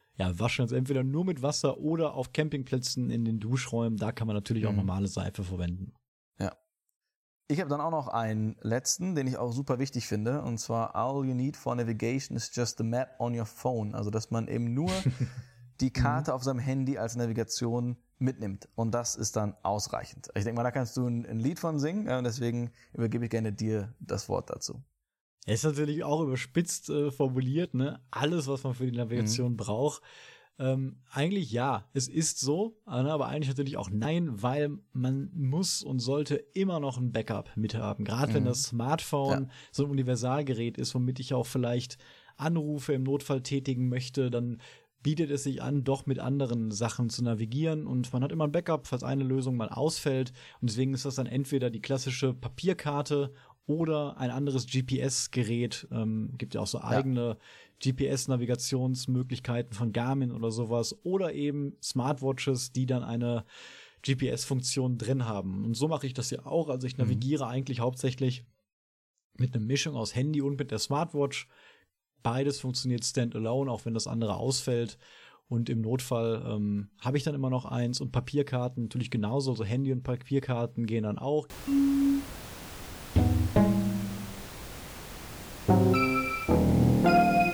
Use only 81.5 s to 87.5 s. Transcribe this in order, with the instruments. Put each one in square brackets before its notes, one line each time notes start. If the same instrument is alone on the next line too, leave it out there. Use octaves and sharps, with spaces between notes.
[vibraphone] C#4
[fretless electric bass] E2 G#2 G3 B3
A2 G3 G#3
[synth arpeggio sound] G#2 F#3 [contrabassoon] C3
[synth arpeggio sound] E6 D7
[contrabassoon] D#1 [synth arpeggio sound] E2 B2
[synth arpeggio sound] F3 F5 D#7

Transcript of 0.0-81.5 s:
ja, waschen uns entweder nur mit Wasser oder auf Campingplätzen in den Duschräumen. Da kann man natürlich auch mhm. normale Seife verwenden. Ja. Ich habe dann auch noch einen letzten, den ich auch super wichtig finde, und zwar All you need for navigation is just the map on your phone. Also, dass man eben nur die Karte mhm. auf seinem Handy als Navigation mitnimmt. Und das ist dann ausreichend. Ich denke mal, da kannst du ein, ein Lied von singen, äh, deswegen übergebe ich gerne dir das Wort dazu. Er ist natürlich auch überspitzt äh, formuliert, ne? Alles, was man für die Navigation mhm. braucht. Ähm, eigentlich ja, es ist so, äh, aber eigentlich natürlich auch nein, weil man muss und sollte immer noch ein Backup mithaben. Gerade mhm. wenn das Smartphone ja. so ein Universalgerät ist, womit ich auch vielleicht Anrufe im Notfall tätigen möchte, dann bietet es sich an, doch mit anderen Sachen zu navigieren und man hat immer ein Backup, falls eine Lösung mal ausfällt und deswegen ist das dann entweder die klassische Papierkarte oder ein anderes GPS-Gerät. Ähm, gibt ja auch so eigene ja. GPS-Navigationsmöglichkeiten von Garmin oder sowas. Oder eben Smartwatches, die dann eine GPS-Funktion drin haben. Und so mache ich das ja auch. Also ich mhm. navigiere mhm. eigentlich hauptsächlich mit einer Mischung aus Handy und mit der Smartwatch. Beides funktioniert standalone, auch wenn das andere ausfällt. Und im Notfall ähm, habe ich dann immer noch eins und Papierkarten natürlich genauso. Also Handy und Papierkarten gehen dann auch.